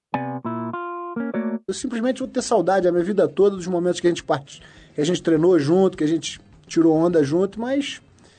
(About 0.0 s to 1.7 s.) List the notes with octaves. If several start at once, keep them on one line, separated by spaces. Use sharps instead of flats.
C3 B3 D5 G#5
A#2 E4
F4
A#3 C#4
A3 A#3 F#4 C#5 D5